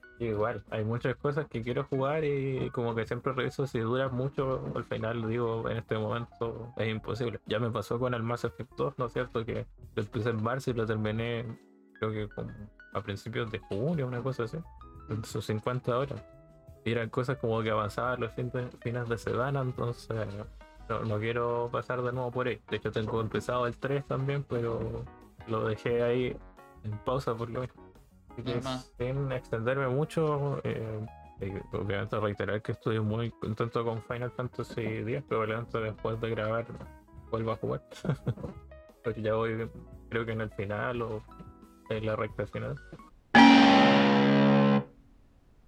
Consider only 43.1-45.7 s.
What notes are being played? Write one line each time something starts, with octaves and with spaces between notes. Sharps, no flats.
C#2 A#3 C#4 G5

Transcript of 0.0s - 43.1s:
Igual, hay muchas cosas que quiero jugar y como que siempre reviso si dura mucho, al final digo, en este momento es imposible. Ya me pasó con el Mass Effect 2, ¿no es cierto? Que lo empecé en marzo y lo terminé creo que como a principios de junio, una cosa así, en sus 50 horas. Y eran cosas como que avanzaban los fines de semana, entonces no, quiero pasar de nuevo por ahí. De hecho tengo empezado el 3 también, pero lo dejé ahí en pausa por lo sin extenderme mucho, eh, obviamente reiterar que estoy muy contento con Final Fantasy X, probablemente después de grabar vuelva a jugar. Porque ya voy, creo que en el final o en la recta final,